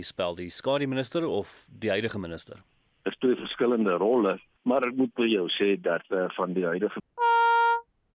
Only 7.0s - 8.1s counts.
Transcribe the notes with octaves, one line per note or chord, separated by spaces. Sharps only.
A#4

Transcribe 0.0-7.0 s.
die spel, die skare minister of die huidige minister? Dit is twee verskillende rolle, maar ek moet vir jou sê dat uh, van die huidige